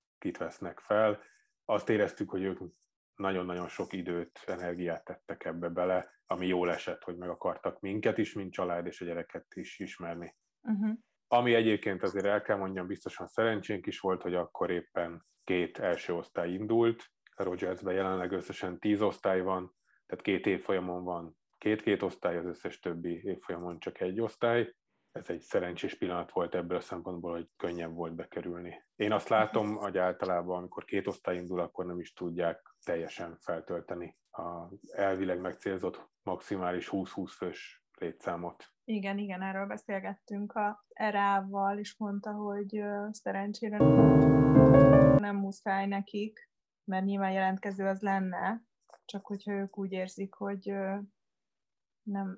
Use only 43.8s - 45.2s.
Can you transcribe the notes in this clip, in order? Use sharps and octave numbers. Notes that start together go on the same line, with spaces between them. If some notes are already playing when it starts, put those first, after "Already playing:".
Already playing: D2 C3 D#3 C#5
D2 C3 D#3
D2 C3 D#3 C5
C#5
D5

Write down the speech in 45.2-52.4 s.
nem muszáj nekik, mert nyilván jelentkező az lenne, csak hogyha ők úgy érzik, hogy nem,